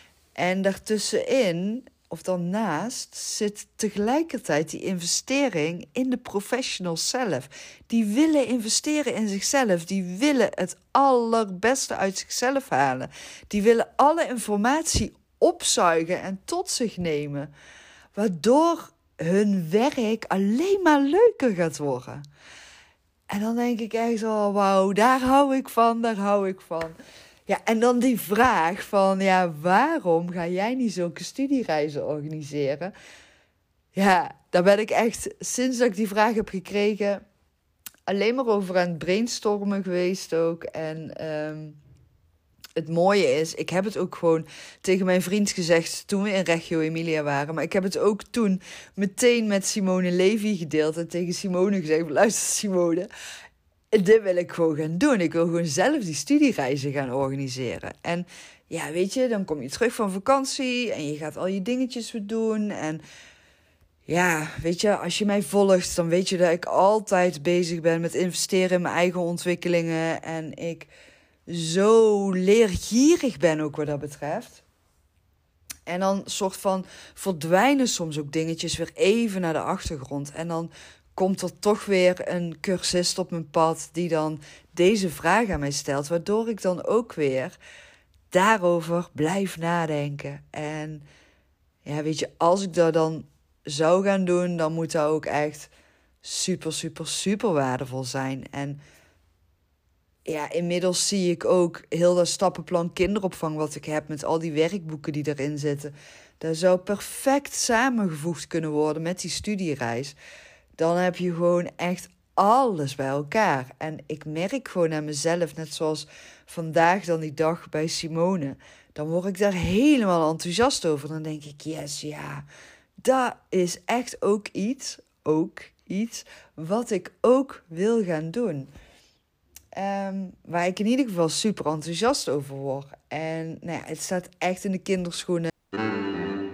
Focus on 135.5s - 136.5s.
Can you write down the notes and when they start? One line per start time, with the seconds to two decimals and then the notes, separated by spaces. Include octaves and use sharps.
135.73 G2
135.77 A2
135.90 G2
136.01 G2
136.13 F2
136.24 G2